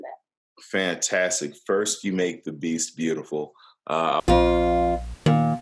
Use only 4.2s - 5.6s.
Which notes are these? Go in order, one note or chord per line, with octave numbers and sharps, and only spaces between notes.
A#1 F2 F4
A#2 D#3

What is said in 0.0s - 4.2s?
it. Fantastic. First you make the beast beautiful uh, I